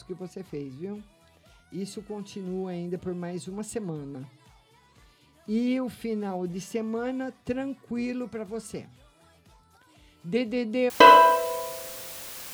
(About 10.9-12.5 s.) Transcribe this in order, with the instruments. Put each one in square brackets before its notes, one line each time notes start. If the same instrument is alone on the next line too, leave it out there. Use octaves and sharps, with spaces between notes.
[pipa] B4 C5 E5 B5